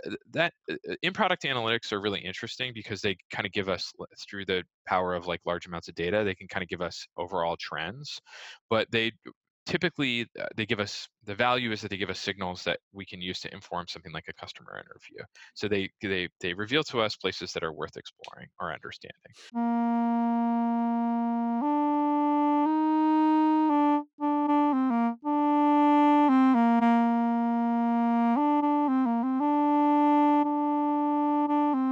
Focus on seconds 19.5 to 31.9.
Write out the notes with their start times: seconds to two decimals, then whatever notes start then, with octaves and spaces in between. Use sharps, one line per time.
19.55 A#3
21.62 D4
22.66 D#4
23.69 D4
24.21 D4
24.47 D4
24.73 C4
24.90 A#3
25.25 D4
26.29 C4
26.55 A#3
26.81 A#3
28.37 D4
28.62 D4
28.88 C4
29.06 A#3
29.23 C4
29.41 D4
30.44 D4
31.48 D4
31.74 C4